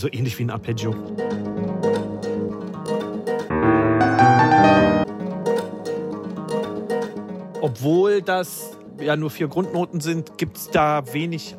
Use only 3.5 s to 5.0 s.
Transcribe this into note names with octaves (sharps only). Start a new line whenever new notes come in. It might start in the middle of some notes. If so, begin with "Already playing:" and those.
Already playing: D#2
A2
A2
C4 F#5
B2 G5
D#3 A5
G5
G2
D#5
D#2 D#5